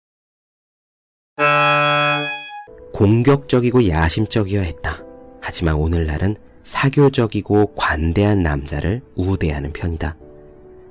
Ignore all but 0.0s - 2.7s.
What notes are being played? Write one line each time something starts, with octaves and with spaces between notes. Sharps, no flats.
D3 G#5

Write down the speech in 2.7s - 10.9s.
공격적이고 야심적이어야 했다. 하지만 오늘날은 사교적이고 관대한 남자를 우대하는 편이다.